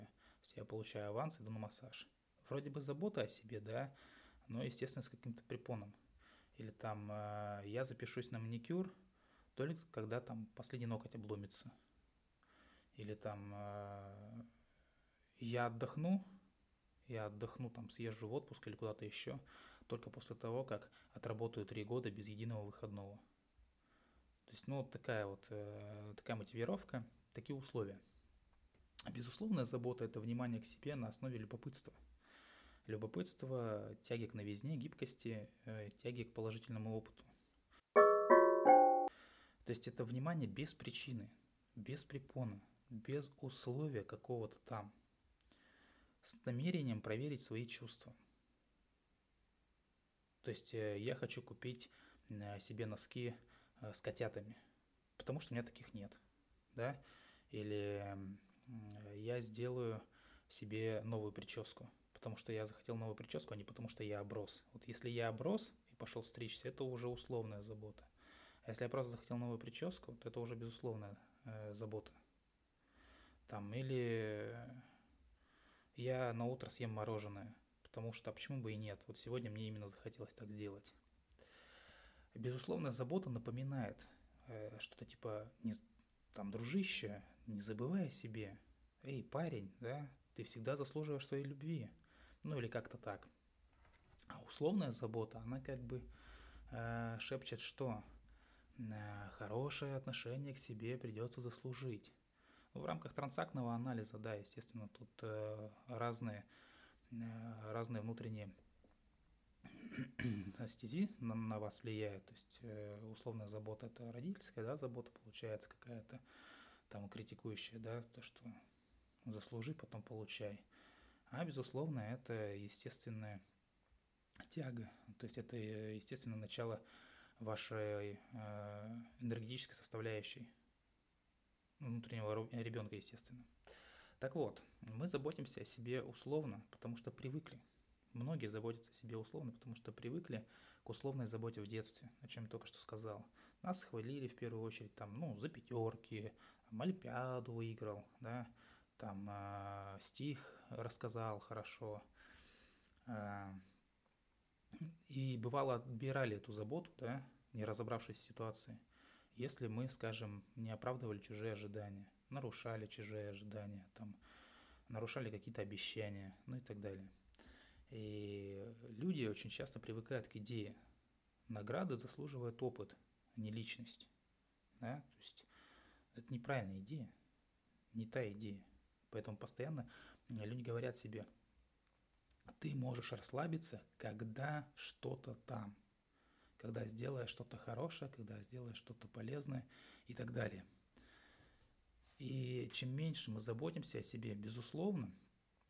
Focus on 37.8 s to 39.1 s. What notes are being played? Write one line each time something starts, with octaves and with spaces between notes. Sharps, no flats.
G#4 B4 D#5 C#6 D6 E6
F4 F#4 C#5 D#5 C#6
D4 C5 G5